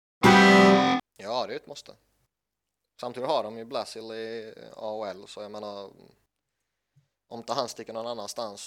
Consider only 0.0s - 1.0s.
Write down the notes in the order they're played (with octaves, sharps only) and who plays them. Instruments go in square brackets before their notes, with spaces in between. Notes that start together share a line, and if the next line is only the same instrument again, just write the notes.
[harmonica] E3 B3 [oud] G3 F#4 G4 [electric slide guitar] C4 F#5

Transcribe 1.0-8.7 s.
Ja, det är ett måste. Samtidigt har de ju Blasil i AHL så jag menar om inte han sticker någon annanstans